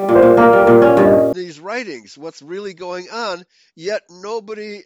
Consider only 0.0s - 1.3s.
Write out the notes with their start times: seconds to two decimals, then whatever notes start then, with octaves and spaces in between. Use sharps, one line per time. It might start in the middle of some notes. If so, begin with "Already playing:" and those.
Already playing: G3
0.09 A#2
0.15 C5
0.22 A#2
0.37 A#3 A#4
0.53 G3
0.60 A#4
0.67 A#2
0.82 C#4 C#5
0.97 G2
1.05 D#5